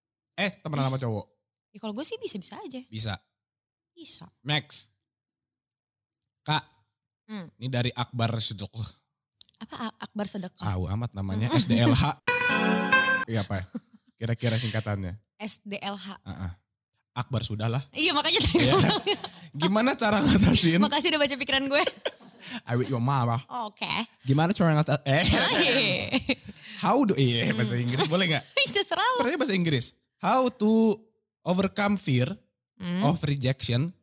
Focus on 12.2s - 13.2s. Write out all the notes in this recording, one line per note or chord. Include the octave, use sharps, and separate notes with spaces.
B4
B4
F#3 A3 C#4 C5
C5